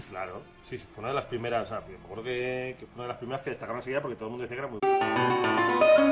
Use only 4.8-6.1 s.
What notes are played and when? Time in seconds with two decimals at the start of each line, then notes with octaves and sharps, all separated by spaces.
4.82 G4
5.01 A2
5.16 B2
5.30 F#4
5.44 A2
5.57 F4
5.69 B3
5.81 D#5
5.98 C#4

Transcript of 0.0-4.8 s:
Claro, sí, sí, fue una de las primeras, o sea, me acuerdo que, que fue una de las primeras que destacaron enseguida porque todo el mundo decía que era muy